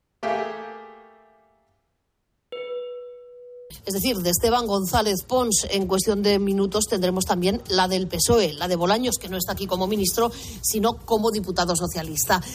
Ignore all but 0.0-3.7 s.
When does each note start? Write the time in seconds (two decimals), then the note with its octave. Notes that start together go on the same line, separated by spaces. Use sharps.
0.23 A3 A#3 G4 G#4 E5 G5
2.52 B4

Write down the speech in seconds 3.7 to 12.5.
es decir, de Esteban González Pons. En cuestión de minutos tendremos también la del PSOE, la de Bolaños, que no está aquí como ministro, sino como diputado socialista.